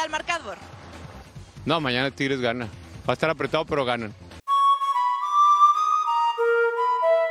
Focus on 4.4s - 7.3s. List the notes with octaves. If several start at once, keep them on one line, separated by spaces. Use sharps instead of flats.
C#6
C#6
B5
D6
D#6
A#5
A#4
B5
E5